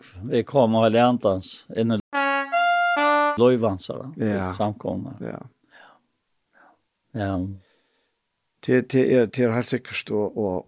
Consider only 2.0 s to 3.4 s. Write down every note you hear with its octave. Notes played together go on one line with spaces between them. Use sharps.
C#4
F5
D4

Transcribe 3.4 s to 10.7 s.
lövansare ja. samkomna. Ja. Ja. Til til er til helt sikkert og og